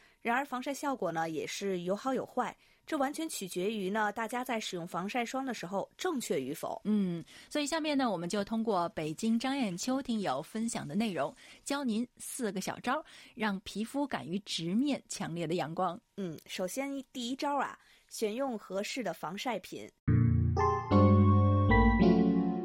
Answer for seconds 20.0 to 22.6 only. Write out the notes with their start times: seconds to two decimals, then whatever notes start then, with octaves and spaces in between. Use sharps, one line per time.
20.08 F2 A#2 D3
20.57 G4 G#4 A5 C6
20.91 G2 G#3 D4 F#4 C5 C#6
21.68 A1 A3 A#3 G5 B5 B6
21.99 F3 F#3 A3 C#4 F4 F#4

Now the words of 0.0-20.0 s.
然而，防晒效果呢也是有好有坏，这完全取决于呢大家在使用防晒霜的时候正确与否。嗯，所以下面呢，我们就通过北京张艳秋听友分享的内容，教您四个小招，让皮肤敢于直面强烈的阳光。嗯，首先第一招啊，选用合适的防晒品。